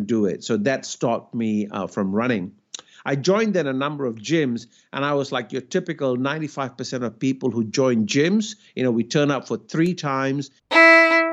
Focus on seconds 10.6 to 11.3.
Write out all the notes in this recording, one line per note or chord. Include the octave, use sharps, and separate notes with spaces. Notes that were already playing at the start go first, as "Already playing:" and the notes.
E4